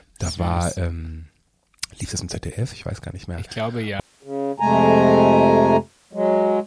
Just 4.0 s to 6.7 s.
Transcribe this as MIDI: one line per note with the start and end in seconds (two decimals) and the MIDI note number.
4.23 4.52 49
4.60 5.77 41
4.60 5.77 48
4.60 5.77 56
4.60 5.77 57
4.60 5.77 80
4.60 5.77 82
6.13 6.59 54
6.13 6.59 56